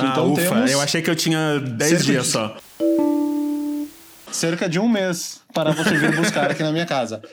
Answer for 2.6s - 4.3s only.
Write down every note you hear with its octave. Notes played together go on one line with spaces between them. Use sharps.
E4 B4 D5
D4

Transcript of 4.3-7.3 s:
Cerca de um mês para você vir buscar aqui na minha casa.